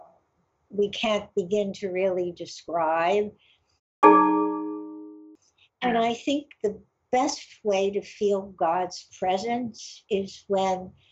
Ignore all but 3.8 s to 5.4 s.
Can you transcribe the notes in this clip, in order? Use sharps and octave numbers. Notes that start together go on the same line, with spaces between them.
D#4 G#4 D5 A5 A#5 D6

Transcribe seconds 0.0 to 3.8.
we can't begin to really describe.